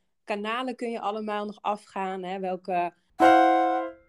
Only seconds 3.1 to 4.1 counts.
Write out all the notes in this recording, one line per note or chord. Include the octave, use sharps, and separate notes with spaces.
E4 C5 F5 F#5